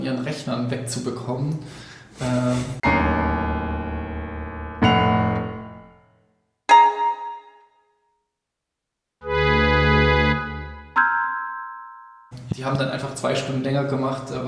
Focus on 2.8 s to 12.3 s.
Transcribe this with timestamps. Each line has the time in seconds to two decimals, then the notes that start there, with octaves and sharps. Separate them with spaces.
2.83 D1 D#2 C#4 A#5 C7
4.82 F1 A2 F#5 F7
6.69 G#4 A#5
9.23 D2 G#4 B4
10.96 A#5 C6 E6 F6 G6 G#6